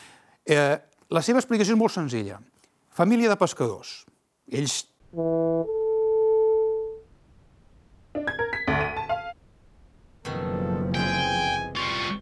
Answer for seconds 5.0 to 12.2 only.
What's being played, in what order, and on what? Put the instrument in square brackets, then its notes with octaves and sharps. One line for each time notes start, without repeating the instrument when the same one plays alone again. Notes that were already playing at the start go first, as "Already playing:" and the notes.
[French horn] E3
A4
[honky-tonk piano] D4
G#6
A#4
B6
D2
D#7
A5
F5
[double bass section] F#1 F3 [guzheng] B2 D#3 A3 [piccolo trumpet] A4
[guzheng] C3 E3 G#3 [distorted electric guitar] G5 [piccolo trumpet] G#5
[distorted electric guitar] G3 F4 [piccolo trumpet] C#6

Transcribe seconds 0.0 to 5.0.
Eh, la seva explicació és molt senzilla. Família de pescadors. Ells